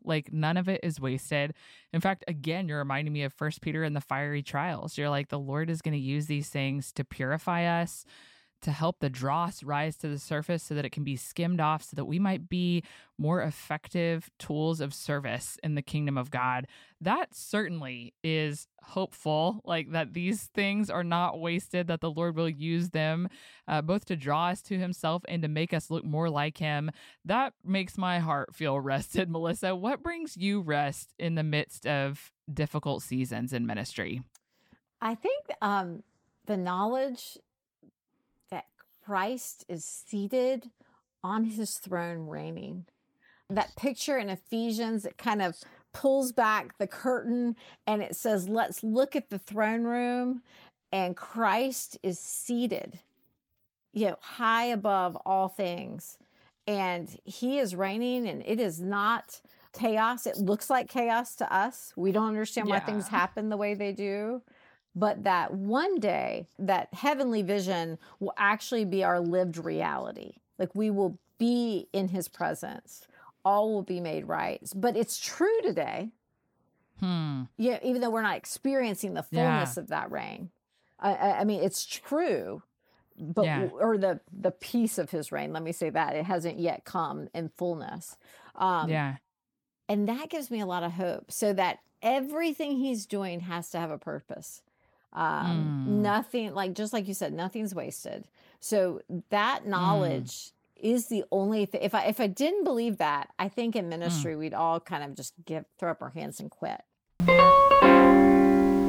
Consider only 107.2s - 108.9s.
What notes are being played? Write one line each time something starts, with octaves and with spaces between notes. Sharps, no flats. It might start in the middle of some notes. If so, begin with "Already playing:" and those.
Already playing: F3
C5
C#5
C#5
G3 C#4 F4 C5